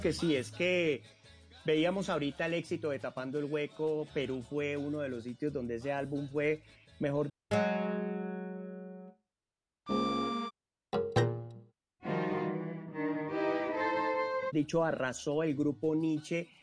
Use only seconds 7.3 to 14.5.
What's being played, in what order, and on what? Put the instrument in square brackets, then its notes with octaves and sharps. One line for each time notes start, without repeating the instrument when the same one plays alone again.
[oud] F#3 G#3
[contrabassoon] C#2 [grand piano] G#3 C5 [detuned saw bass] A#3 [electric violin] D6
[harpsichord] C#2 F#2
[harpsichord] E2 D#3 E4 [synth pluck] A#2 G6 A#6
[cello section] D#3 F3 G3 F4 F#4
E3
D#3 D4
D#4 E4 G4 B4 D#5
D#4 A4 C5
C5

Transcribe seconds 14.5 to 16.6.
dicho, arrasó. El grupo Nietzsche